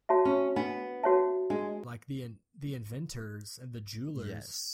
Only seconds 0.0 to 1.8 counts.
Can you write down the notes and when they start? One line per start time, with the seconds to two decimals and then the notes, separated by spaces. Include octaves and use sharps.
0.09 F#4 C#5 E5 A5
0.25 C#4
0.56 B3 D4
1.03 F#4 C#5 E5 A5
1.50 G#3 D4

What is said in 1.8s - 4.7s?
like the the inventors and the jewelers Yes.